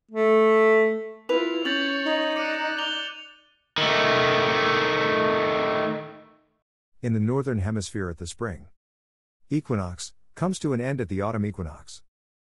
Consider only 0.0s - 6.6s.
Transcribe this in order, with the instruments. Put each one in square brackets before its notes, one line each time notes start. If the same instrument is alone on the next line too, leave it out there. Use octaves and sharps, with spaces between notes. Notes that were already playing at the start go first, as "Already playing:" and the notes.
[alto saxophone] A3
[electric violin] E4 F4 [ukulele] B4 [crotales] F7
[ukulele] C#4 [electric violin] C#5 [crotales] G6 A6 F#7
[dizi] D#4
[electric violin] D5 F#6 [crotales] D6 C#7 D#7
[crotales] F7 G7
[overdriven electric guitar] D#3 A3